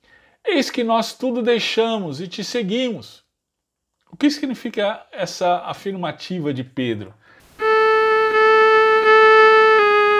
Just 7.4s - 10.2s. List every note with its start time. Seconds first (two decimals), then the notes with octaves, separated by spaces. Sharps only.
7.61 A4
8.33 A4
9.06 A4
9.79 G#4